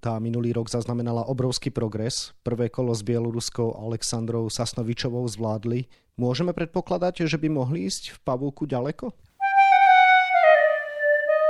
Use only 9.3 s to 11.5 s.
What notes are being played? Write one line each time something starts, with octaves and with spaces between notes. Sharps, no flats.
G5
G5
F#5
G5
F#5
F5
D#5
D5
D#5